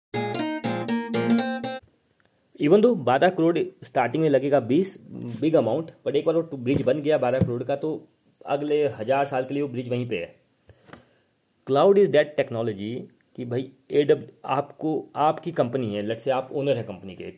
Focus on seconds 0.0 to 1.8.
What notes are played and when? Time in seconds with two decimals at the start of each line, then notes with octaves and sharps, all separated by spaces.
0.14 A#2 G#3 G#4
0.34 F4
0.39 D#4
0.64 A#2 F3 G#3 C4
0.88 A#3
1.14 A#2 F3 G#3 A#3
1.30 A#3
1.38 C4
1.64 C4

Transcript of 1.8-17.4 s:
इवन दो बारह करोड़ स्टार्टिंग में लगेगा बीस बिग अमाउंट बट एक बार वो ब्रिज बन गया बारह करोड़ का तो अगले हज़ार साल के लिए वो ब्रिज वहीं पे है। क्लाउड इज़ डेट टेक्नोलॉजी कि भाई ए डब आपको, आपकी कंपनी है लेट से आप ओनर है कंपनी के